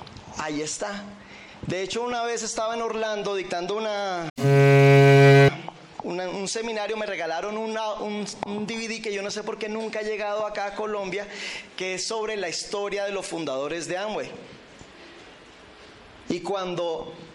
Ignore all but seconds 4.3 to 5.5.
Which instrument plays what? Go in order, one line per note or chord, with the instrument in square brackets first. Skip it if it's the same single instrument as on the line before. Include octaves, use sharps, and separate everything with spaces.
[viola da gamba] C#3